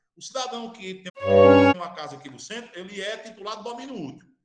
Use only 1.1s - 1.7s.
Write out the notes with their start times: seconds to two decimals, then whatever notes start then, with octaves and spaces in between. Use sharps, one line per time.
1.23 G2 C#5
1.44 C#4